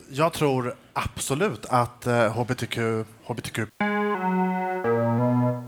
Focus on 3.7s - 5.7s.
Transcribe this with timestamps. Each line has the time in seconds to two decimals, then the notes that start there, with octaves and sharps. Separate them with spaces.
3.80 G#3
4.15 F#3
4.84 A#2
5.18 B2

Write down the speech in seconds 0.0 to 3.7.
jag tror absolut att eh, hbtq, hbtq